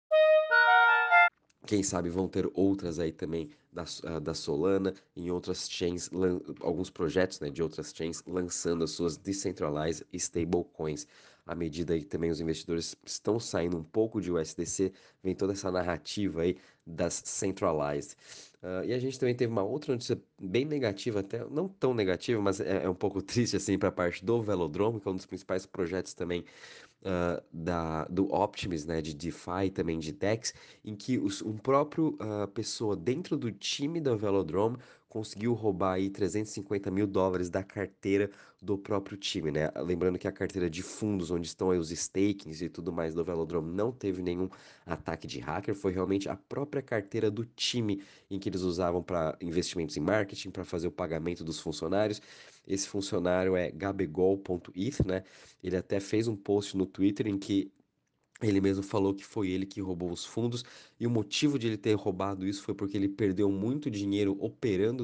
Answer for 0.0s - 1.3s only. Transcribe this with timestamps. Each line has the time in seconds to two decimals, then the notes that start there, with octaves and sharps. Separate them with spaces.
0.11 D#5
0.51 A#4 F#6
0.67 F#5
0.87 A5
1.10 F5 A5